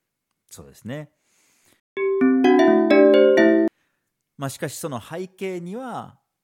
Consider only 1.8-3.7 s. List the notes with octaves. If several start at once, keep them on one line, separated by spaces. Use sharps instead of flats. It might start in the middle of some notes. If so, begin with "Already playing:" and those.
G4
C4
D4 F#4 F#5
E4 E5
A3
D4 G4 D5
G4 C5
A3 E4 E5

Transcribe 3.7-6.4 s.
まあしかしその背景には